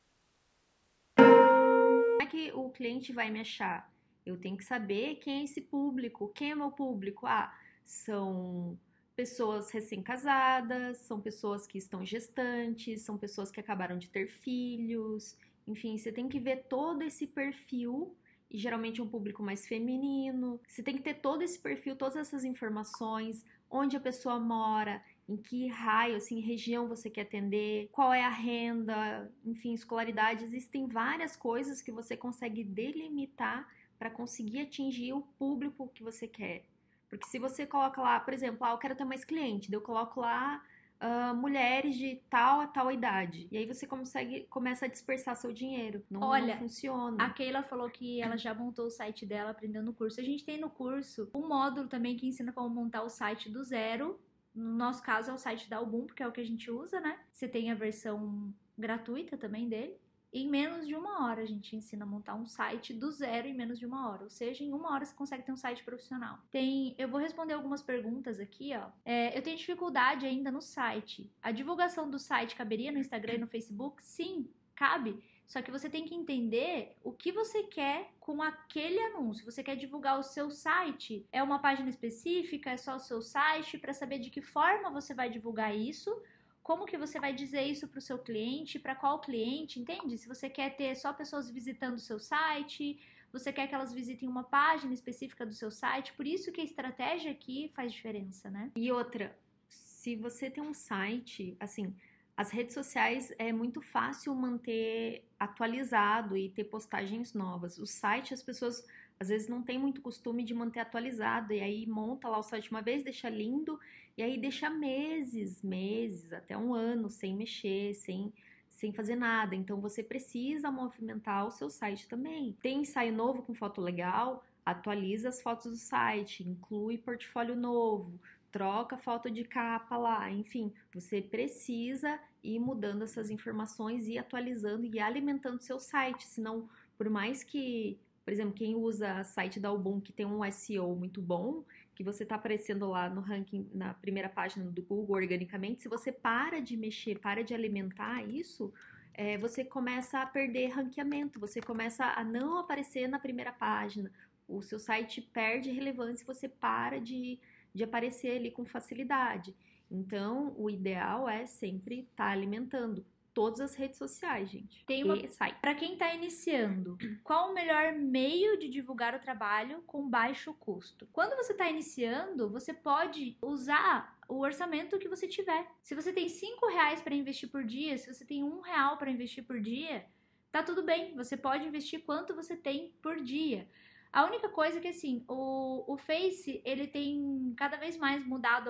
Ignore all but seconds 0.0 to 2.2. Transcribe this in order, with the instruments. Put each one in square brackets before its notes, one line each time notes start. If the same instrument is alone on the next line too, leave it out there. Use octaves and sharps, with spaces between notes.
[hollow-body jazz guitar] C4 [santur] A#4